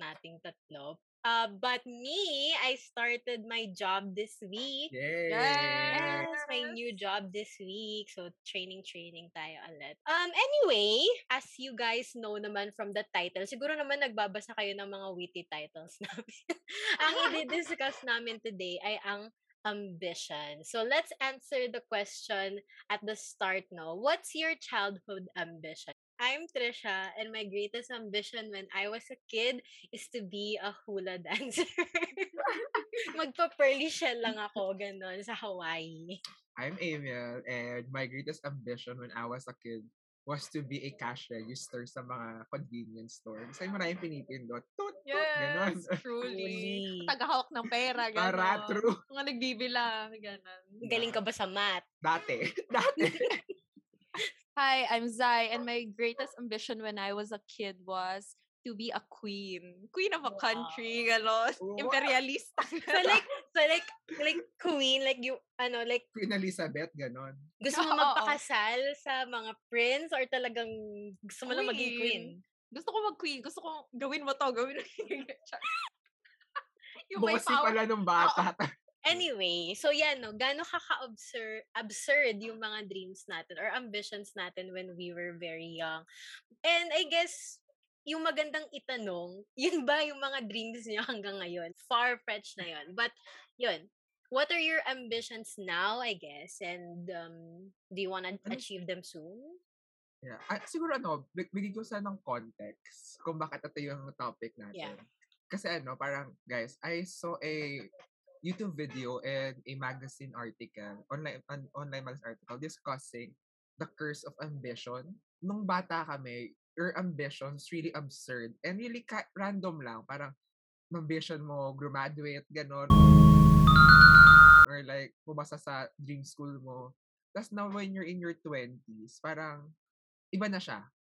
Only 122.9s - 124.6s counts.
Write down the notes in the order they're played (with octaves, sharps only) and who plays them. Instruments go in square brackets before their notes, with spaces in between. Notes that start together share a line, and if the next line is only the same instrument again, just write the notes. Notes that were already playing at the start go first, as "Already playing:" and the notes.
Already playing: [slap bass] F1 D#2 D#3 G#3 [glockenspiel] C#6
[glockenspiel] D#6
F6
F#6
F#6
F6
D#6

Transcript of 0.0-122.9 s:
nating tatlo. Uh, but me, I started my job this week. Yay! Yes, my new job this week. So, training, training tayo ulit. Um, anyway, as you guys know naman from the title, siguro naman nagbabasa kayo ng mga witty titles namin. ang i-discuss namin today ay ang ambition. So, let's answer the question at the start no. What's your childhood ambition? I'm Trisha, and my greatest ambition when I was a kid is to be a hula dancer. Magpa-pearly shell lang ako, ganon, sa Hawaii. I'm Emil, and my greatest ambition when I was a kid was to be a cash register sa mga convenience store. Kasi maraming pinipindot. Tut, tut, ganon. Yes, truly. Truly. Tagahawak ng pera, gano'n. Para true. Mga nagbibilang, gano'n. Galing ka ba sa math? Dati. Dati. Hi, I'm Zai, and my greatest ambition when I was a kid was to be a queen. Queen of a country, gano'n. Wow. Imperialista. So like, so like, like queen, like you, ano, like Queen Elizabeth, ganon. gusto mo magpakasal sa mga prince or talagang gusto mo lang maging queen? Gusto ko mag-queen. Gusto ko gawin mo to, gawin mo. yung may Bossy pala nung bata. Anyway, so yan, no, gano'n kaka-absurd absurd yung mga dreams natin or ambitions natin when we were very young. And I guess, yung magandang itanong, yun ba yung mga dreams niyo hanggang ngayon? Far-fetched na yun. But, yun, what are your ambitions now, I guess? And um, do you wanna Ano? achieve them soon? Yeah. Ah, siguro ano, big- bigyan ko sana ng context kung bakit ito yung topic natin. Kasi ano, parang, guys, I saw a YouTube video and a magazine article, online an online magazine article discussing the curse of ambition. Nung bata kami, your ambitions really absurd and really ka- random lang. Parang, ambition mo, graduate, ganon,